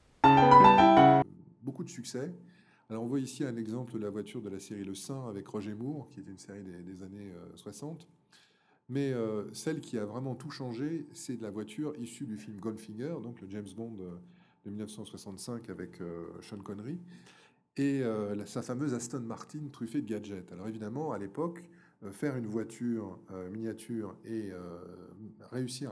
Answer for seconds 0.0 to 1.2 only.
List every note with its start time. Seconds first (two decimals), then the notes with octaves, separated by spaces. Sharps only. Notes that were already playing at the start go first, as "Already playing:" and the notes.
0.24 C#3 A5
0.37 B3 G5
0.51 B5
0.60 G3 A5
0.78 E4 G5
0.97 C#3 F#5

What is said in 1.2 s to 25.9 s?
beaucoup de succès alors on voit ici un exemple de la voiture de la série Le Saint avec Roger Moore, qui était une série des, années 60. Euh, Mais euh, celle qui a vraiment tout changé, c'est la voiture issue du film Goldfinger, donc le James Bond euh, de 1965 avec Sean Connery, et sa fameuse Aston Martin truffée de gadgets. Alors évidemment, à l'époque, faire une voiture miniature et réussir